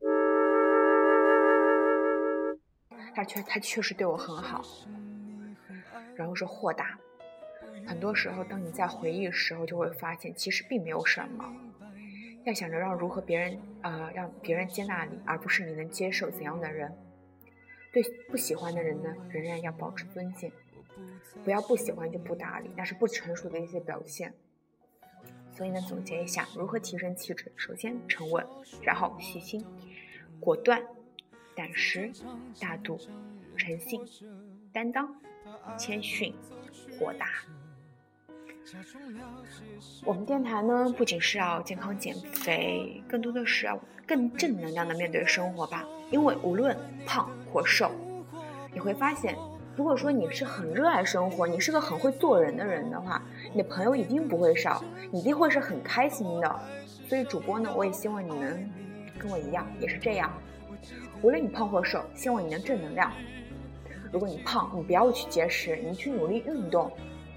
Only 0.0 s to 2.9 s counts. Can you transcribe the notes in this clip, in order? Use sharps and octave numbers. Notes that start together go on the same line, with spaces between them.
D#4 G4 A4 C#5